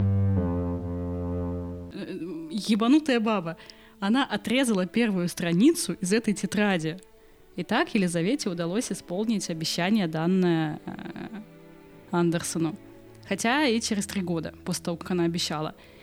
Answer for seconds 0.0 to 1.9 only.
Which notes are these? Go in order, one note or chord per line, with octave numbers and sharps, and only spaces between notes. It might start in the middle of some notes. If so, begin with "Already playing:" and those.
Already playing: G2
F2
F2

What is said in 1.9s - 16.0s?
Э, ебанутая баба. Она отрезала первую страницу из этой тетради. И так Елизавете удалось исполнить обещание, данное э, Андерсону хотя и через три года после того, как она обещала.